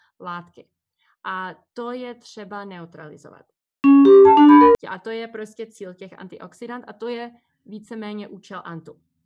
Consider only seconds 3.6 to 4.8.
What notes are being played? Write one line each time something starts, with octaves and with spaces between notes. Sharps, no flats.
C#4
G4
A5
D4
B5
A#4